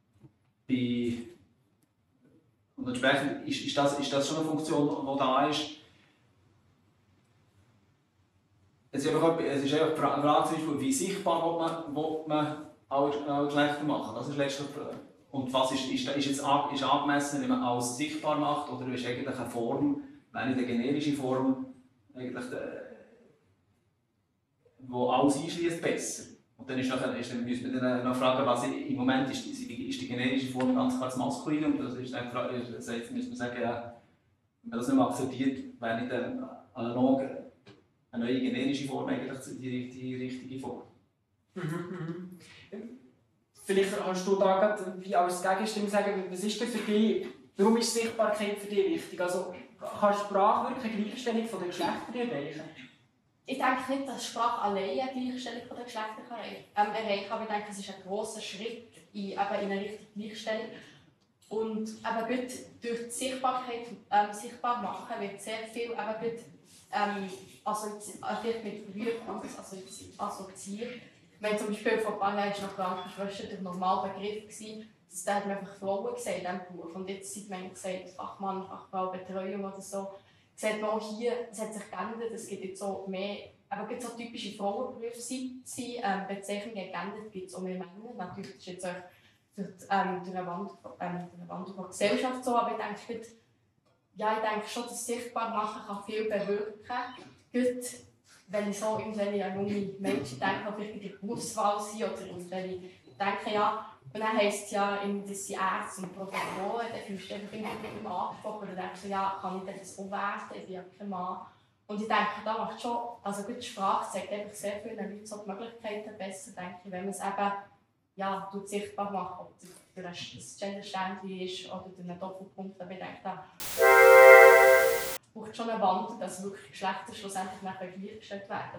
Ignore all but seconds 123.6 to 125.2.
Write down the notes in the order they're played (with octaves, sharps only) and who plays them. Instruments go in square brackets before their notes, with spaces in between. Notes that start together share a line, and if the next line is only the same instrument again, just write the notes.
[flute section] G4 A#4 C5 E5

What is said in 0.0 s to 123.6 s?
bei Und entsprechend ist, ist, das, ist das schon eine Funktion, die da ist. Es ist einfach, es ist einfach die Frage, wie sichtbar will man, will man alle, alle Geschlechter machen. Das ist letztlich und was ist, ist, ist jetzt ist angemessen, wenn man alles sichtbar macht, oder ist eigentlich eine Form, wenn nicht eine generische Form, eigentlich die, wo alles einschließt, besser? Und dann, ist nachher, ist, dann müssen wir dann noch fragen, was im Moment ist, ist, die, ist die generische Form ganz klar das Maskuline. Und das ist dann das heißt, müssen wir sagen, ja, wenn man das nicht mehr akzeptiert, wäre nicht analog eine neue generische Form eigentlich die, die richtige Form. Mhm, mhm. Vielleicht kannst du da gerade wie als Gegenstimme sagen, was ist denn für dich, warum ist Sichtbarkeit für dich wichtig? Also kann Sprache wirklich eine Gleichstellung der Geschlechter erreichen? Ich denke nicht, dass Sprache allein eine Gleichstellung der Geschlechter ähm, erreichen kann, aber ich denke, es ist ein grosser Schritt in, eben in eine Richtung Gleichstellung. Und eben gut, durch die Sichtbarkeit ähm, sichtbar machen wird sehr viel eben gut, ähm, assozi äh, mit Berührung assoziiert. Wenn zum Beispiel vor ein paar Jahren noch Krankenschwester der normale Begriff war, dass da hat man einfach Frauen gesehen in diesem Beruf. Und jetzt sieht man gesagt, Fachmann, Fachfrau, Betreuung oder so sieht man auch hier, es hat sich geändert, es gibt jetzt so mehr, aber gibt so typische Frauenberufe sind, ähm, Bezeichnungen geändert, gibt es auch mehr Männer. Natürlich ist jetzt auch durch, ähm, durch, eine Wand, ähm, durch Wandel der Gesellschaft so, aber ich denke, ja, ich denke schon, das sichtbar machen kann viel bewirken. Gut, wenn ich so irgendwelche junge Menschen denke, die vielleicht in der Berufswahl sind oder irgendwelche denken, ja, und dann heisst es ja, dass sie Ärzte und Protokolle, dann fühlst du dich irgendwie angesprochen und denkst du, ja, kann ich das umwerten, ich bin ja kein Mann. Und ich denke, da macht schon, also gut, die Sprache zeigt einfach sehr vielen Leuten so die Möglichkeiten besser, denke ich, wenn man es eben ja, sichtbar macht, ob das Gender-Ständchen ist oder einen Doppelpunkt, aber ich denke, da